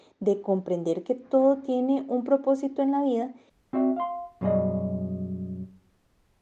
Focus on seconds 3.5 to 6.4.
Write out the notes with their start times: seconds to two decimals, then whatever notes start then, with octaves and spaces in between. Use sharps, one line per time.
3.73 C4 F#4 D5 E5
3.96 F5 C6
4.41 F#2 B2 G3 G#4 D5 D#5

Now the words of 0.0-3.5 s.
de comprender que todo tiene un propósito en la vida